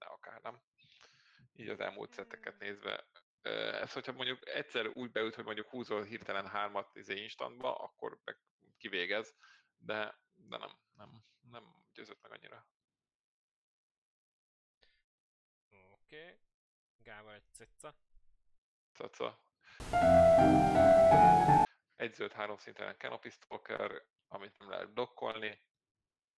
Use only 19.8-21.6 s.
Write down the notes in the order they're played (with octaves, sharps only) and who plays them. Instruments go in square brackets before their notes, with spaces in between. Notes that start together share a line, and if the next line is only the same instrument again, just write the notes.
[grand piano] F5
F2 E5 F#5
C3 D#3 G3 F5 G5
F#2 E5 F#5
D3 F3 A3 F#5 G#5
G#5
D3 G5 A5